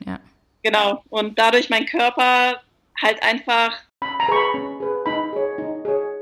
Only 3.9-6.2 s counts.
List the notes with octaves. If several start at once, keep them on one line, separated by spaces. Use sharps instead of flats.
C#4 B5
A#5
G#4 B4 C#6
B5
C#4
G#4 B4
D#4 B5
G#4 C#5
D#4
G#4 C#5